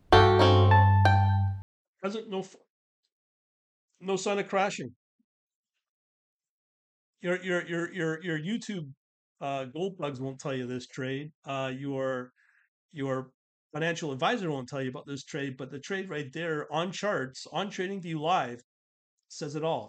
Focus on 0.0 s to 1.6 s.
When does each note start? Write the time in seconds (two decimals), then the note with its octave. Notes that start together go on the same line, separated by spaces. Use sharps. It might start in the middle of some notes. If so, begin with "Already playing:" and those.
0.12 G2 F#4 G4 A4 F5
0.39 C4 C#4 D#4
0.71 A5
1.05 G5